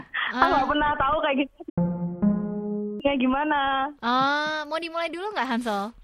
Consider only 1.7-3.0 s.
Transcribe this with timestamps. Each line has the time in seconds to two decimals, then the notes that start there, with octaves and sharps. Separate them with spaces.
1.77 F3
2.22 G#3